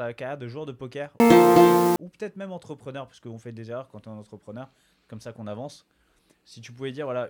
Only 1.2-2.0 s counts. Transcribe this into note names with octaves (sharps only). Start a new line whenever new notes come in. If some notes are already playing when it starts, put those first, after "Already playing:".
Already playing: A#3 A4
F3
F3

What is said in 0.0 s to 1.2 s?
ta carrière de joueur de poker,